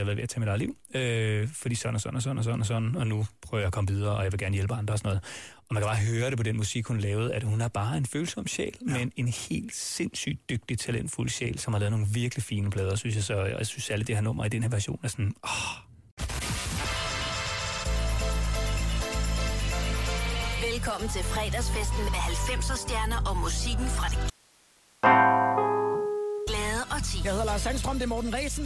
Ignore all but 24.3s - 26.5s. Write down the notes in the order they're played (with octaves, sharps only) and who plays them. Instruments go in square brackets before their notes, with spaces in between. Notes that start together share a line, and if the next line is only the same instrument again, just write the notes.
[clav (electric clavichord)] A2 G3 C4 [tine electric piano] C5 F5 F#5
[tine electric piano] G#4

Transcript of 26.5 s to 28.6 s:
glade og ti. Jeg hedder Lars Sandstrøm, det er Morten Ræsen,